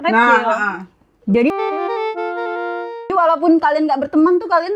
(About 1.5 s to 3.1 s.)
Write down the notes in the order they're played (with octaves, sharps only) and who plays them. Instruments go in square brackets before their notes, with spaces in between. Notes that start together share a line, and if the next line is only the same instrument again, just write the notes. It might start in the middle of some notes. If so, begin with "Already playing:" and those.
Already playing: [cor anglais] G4
[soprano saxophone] A4
D#4
F4
A#4
A4
[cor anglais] F4 [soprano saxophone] A4
[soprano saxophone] A#4
A4
A#4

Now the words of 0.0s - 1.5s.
reptil? heeh. Jadi